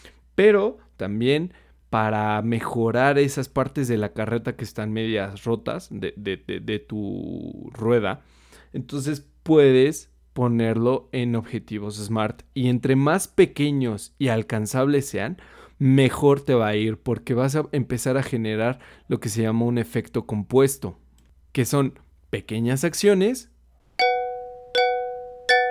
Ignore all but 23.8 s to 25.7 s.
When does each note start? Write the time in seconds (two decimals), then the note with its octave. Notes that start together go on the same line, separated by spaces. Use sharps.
23.99 B4 F#5
24.75 B4 F#5
25.49 B4 F#5 A6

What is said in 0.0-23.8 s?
pero también para mejorar esas partes de la carreta que están medias rotas de, de tu rueda, entonces puedes ponerlo en objetivos SMART. Y entre más pequeños y alcanzables sean, mejor te va a ir porque vas a empezar a generar lo que se llama un efecto compuesto, que son pequeñas acciones